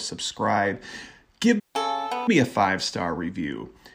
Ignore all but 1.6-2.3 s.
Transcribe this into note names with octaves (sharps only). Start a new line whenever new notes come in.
C#3 A4
B3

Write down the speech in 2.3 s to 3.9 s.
me a five star review.